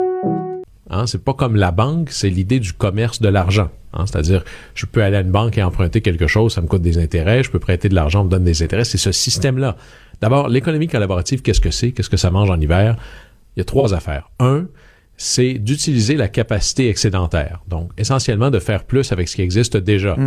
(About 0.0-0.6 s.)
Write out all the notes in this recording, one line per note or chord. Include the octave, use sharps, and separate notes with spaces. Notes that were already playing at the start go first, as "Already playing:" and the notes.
Already playing: F#4
E3 G3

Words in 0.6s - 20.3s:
Hein, c'est pas comme la banque, c'est l'idée du commerce de l'argent. Hein, C'est-à-dire, je peux aller à une banque et emprunter quelque chose, ça me coûte des intérêts, je peux prêter de l'argent, on me donne des intérêts. C'est ce système-là. D'abord, l'économie collaborative, qu'est-ce que c'est? Qu'est-ce que ça mange en hiver? Il y a trois affaires. Un, c'est d'utiliser la capacité excédentaire. Donc, essentiellement, de faire plus avec ce qui existe déjà.